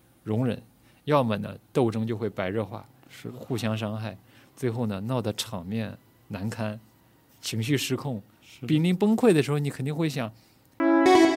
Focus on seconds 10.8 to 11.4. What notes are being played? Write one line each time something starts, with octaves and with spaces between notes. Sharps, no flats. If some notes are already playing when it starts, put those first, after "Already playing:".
Already playing: C#4 E4
F#4
E4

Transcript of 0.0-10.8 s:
容忍，要么呢斗争就会白热化，是，互相伤害，最后呢闹得场面难堪，情绪失控，是濒临崩溃的时候，你肯定会想，